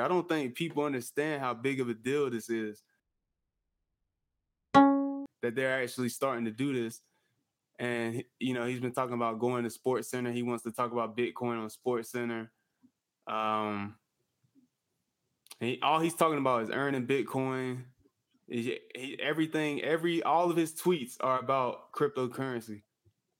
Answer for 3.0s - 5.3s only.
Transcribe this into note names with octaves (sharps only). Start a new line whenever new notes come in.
C#4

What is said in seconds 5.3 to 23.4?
that they're actually starting to do this and you know he's been talking about going to Sports Center. He wants to talk about Bitcoin on Sports Center. Um, he, all he's talking about is earning Bitcoin. He, he, everything, every all of his tweets are about cryptocurrency,